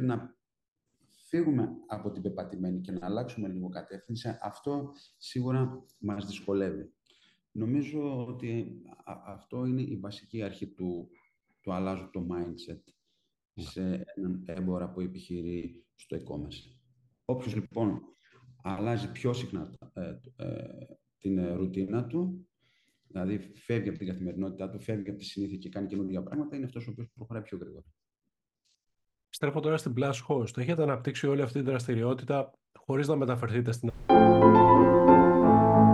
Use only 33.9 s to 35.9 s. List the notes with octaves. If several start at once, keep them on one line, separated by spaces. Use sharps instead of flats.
A2 F3 C4 F4 G5
A2 F3 C4 F4 B5
A5
B5
F3 C4 F4
F3 C4 F4 A5
A2 E3 A3
A2 E3 A3